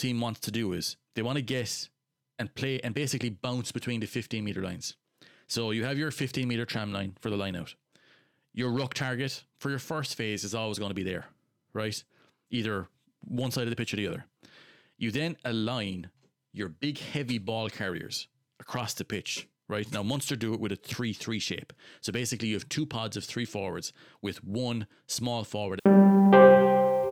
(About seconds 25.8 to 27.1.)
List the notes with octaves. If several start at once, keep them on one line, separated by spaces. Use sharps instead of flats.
G3
G4 C5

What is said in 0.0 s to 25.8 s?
team wants to do is they want to get and play and basically bounce between the 15 meter lines. So you have your 15 meter tram line for the line out. Your ruck target for your first phase is always going to be there, right? Either one side of the pitch or the other. You then align your big heavy ball carriers across the pitch, right? Now Munster do it with a 3-3 shape. So basically you have two pods of three forwards with one small forward